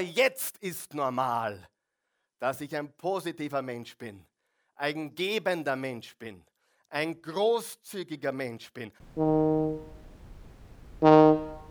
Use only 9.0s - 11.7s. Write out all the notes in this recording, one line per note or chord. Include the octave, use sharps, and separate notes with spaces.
D#3
D#3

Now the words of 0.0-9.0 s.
jetzt ist normal, dass ich ein positiver Mensch bin, ein gebender Mensch bin, ein großzügiger Mensch bin.